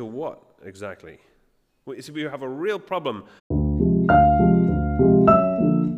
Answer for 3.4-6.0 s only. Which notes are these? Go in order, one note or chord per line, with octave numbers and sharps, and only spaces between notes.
D2
C3 F3 G#3
D2 F5 F6
C3 F3 G#3
D2
C3 F3 G#3
F#2 E5 E6
D3 F3 A#3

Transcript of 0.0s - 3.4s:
what exactly? We, see, we have a real problem